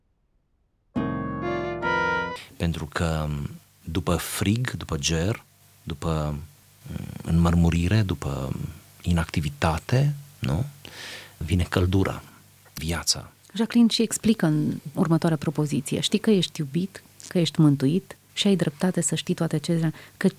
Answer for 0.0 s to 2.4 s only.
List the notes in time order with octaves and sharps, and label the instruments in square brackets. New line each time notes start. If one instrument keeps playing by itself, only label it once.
[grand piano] C2 A2 D#3 [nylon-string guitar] C4 D#4 [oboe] C#5
[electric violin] F4 D5
[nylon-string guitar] F2 [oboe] A#4 [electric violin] B4 B5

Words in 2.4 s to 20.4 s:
pentru că după frig, după ger, după mm, înmărmurire, după inactivitate, nu? Vine căldura, viața. Jacqueline și explică în următoarea propoziție. Știi că ești iubit, că ești mântuit și ai dreptate să știi toate acestea, că